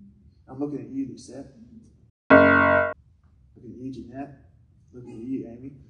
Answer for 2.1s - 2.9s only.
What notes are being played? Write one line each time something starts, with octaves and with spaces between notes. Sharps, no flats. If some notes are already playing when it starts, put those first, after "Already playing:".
F#1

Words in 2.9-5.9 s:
Looking at you, Jeanette. Looking at you, Amy.